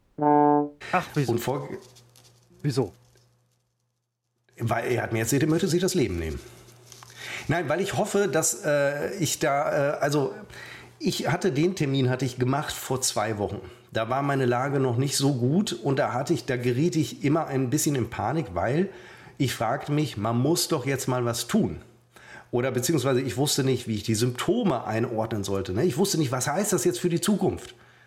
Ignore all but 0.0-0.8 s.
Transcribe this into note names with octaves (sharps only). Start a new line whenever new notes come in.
D3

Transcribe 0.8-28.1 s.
Ach, wieso? Wieso? Weil er hat mir erzählt, er möchte sich das Leben nehmen. Nein, weil ich hoffe, dass äh, ich da, äh, also ich hatte den Termin hatte ich gemacht vor zwei Wochen. Da war meine Lage noch nicht so gut und da hatte ich, da geriet ich immer ein bisschen in Panik, weil ich fragte mich, man muss doch jetzt mal was tun. Oder beziehungsweise ich wusste nicht, wie ich die Symptome einordnen sollte. Ne? Ich wusste nicht, was heißt das jetzt für die Zukunft?